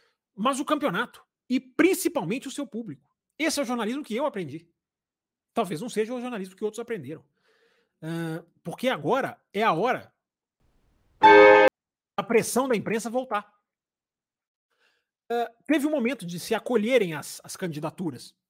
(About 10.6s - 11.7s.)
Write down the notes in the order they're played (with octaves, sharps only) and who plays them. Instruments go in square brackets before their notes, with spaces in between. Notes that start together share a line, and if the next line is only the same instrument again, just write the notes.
[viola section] D#4 G#4 C5 [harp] A5 G6 C#7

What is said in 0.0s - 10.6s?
mas o campeonato. E principalmente o seu público. Esse é o jornalismo que eu aprendi. Talvez não seja o jornalismo que outros aprenderam. Uh, porque agora é a hora